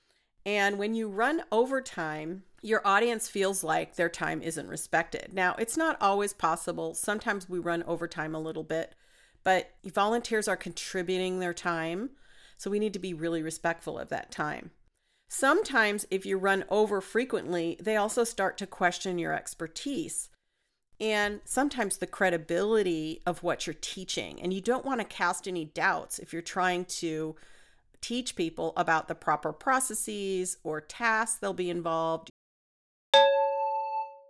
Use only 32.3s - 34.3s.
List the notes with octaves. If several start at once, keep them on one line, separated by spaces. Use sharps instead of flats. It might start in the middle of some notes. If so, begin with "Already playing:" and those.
C#5 A5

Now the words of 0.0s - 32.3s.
And when you run overtime, your audience feels like their time isn't respected. Now, it's not always possible. Sometimes we run overtime a little bit, but volunteers are contributing their time. So we need to be really respectful of that time. Sometimes, if you run over frequently, they also start to question your expertise. And sometimes the credibility of what you're teaching. And you don't want to cast any doubts if you're trying to teach people about the proper processes or tasks they'll be involved.